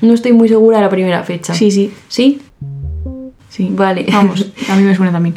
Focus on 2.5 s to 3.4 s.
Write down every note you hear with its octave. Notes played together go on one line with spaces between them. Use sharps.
C#3
D#2
C4